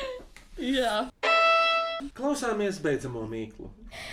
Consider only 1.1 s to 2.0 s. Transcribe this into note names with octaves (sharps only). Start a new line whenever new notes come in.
E5